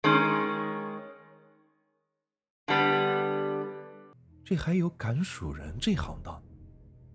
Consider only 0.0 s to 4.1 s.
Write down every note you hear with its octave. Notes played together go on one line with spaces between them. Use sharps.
D#3 G#3 C#4
D3 G3 B3